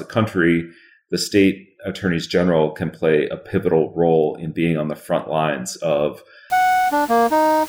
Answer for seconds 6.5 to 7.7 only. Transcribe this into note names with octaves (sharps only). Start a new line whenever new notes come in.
F#5
D4
A#3
D#4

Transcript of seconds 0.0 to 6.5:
the country, the state attorneys general can play a pivotal role in being on the front lines of